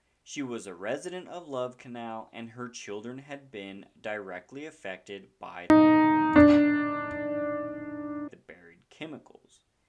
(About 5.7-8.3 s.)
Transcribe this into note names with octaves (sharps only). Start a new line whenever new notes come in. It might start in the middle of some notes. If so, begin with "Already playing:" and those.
Already playing: D#4
D4